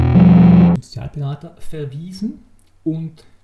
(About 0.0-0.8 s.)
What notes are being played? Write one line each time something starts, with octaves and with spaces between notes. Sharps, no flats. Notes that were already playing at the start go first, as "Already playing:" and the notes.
Already playing: E2 B2
F3 G3